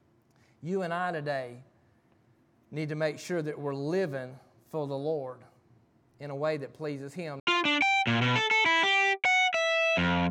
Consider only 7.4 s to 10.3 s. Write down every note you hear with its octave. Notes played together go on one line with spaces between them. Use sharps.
F4
D4
G5
A#2
B2
A4
A4
E4
G4
F#5
E5
F2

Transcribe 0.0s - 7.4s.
You and I today need to make sure that we're living for the Lord in a way that pleases Him.